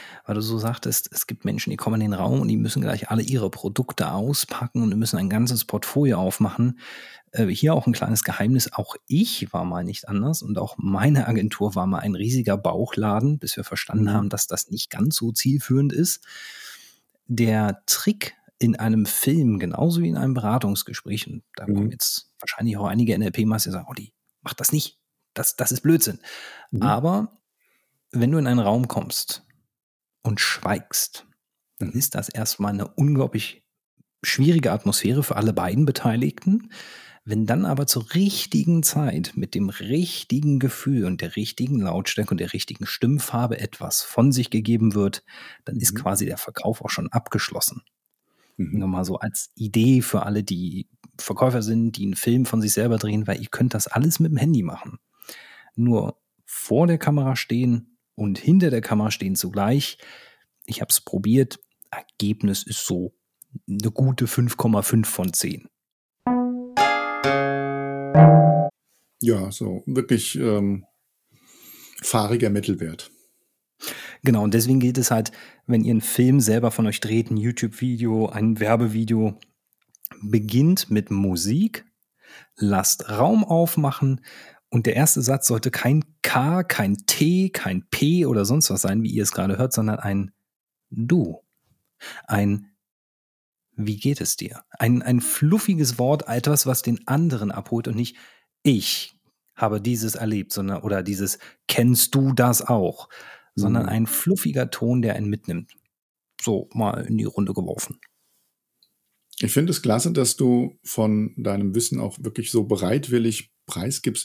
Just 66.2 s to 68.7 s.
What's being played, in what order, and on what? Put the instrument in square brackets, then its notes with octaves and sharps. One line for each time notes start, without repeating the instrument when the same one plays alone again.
[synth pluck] B3
[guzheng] D4 G#4 F5 [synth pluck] G#5
[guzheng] C#3
[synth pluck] D#3 E3 [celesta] D5 F5 G5